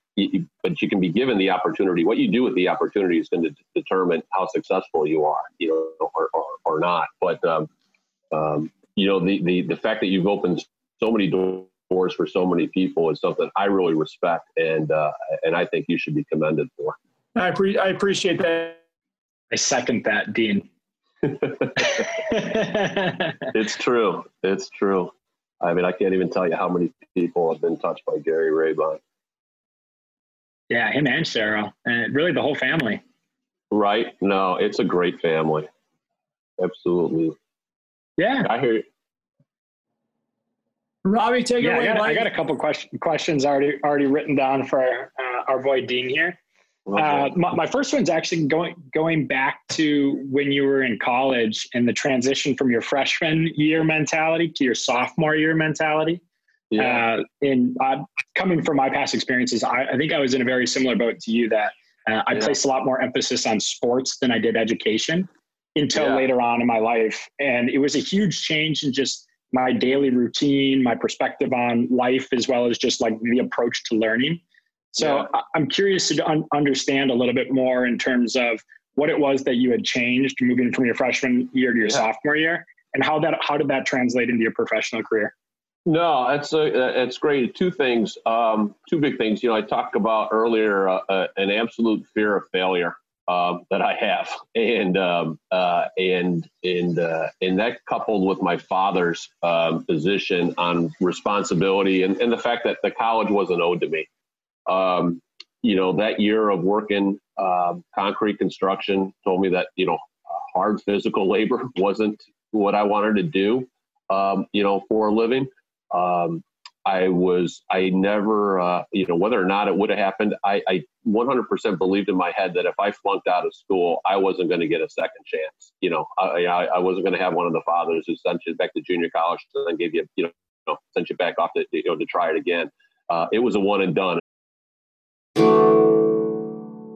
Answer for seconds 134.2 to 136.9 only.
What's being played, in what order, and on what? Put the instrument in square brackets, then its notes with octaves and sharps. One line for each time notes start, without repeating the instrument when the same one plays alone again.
[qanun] D3 E3 F#3 A3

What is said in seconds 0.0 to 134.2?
you, but you can be given the opportunity. What you do with the opportunity is going to determine how successful you are, you know, or, or, or not. But um, um, you know, the, the the fact that you've opened so many doors for so many people is something I really respect, and uh, and I think you should be commended for. I, pre- I appreciate that. I second that, Dean. it's true. It's true. I mean, I can't even tell you how many people have been touched by Gary Rabine. Yeah, him and Sarah, and really the whole family. Right? No, it's a great family. Absolutely. Yeah, I hear. You. Robbie, take yeah, it away. I got, I got, a couple question, questions already already written down for uh, our boy Dean here. Uh, my, my, first one's actually going going back to when you were in college and the transition from your freshman year mentality to your sophomore year mentality. Yeah. Uh, and uh, coming from my past experiences, I, I, think I was in a very similar boat to you that uh, I yeah. placed a lot more emphasis on sports than I did education until yeah. later on in my life. And it was a huge change in just my daily routine, my perspective on life, as well as just like the approach to learning. So yeah. I'm curious to un- understand a little bit more in terms of what it was that you had changed moving from your freshman year to your sophomore year and how that how did that translate into your professional career no, it's a, it's great. Two things, um, two big things. You know, I talked about earlier uh, uh, an absolute fear of failure um, that I have, and um, uh, and and uh, and that coupled with my father's um, position on responsibility and, and the fact that the college wasn't owed to me. Um, you know, that year of working um, concrete construction told me that you know hard physical labor wasn't what I wanted to do. you know, for a living. Um, I was, I never, uh, you know, whether or not it would have happened, I, I 100% believed in my head that if I flunked out of school, I wasn't going to get a second chance. You know, I, I wasn't going to have one of the fathers who sent you back to junior college and then gave you, you know, sent you back off to, you know, to try it again. Uh, it was a one and done.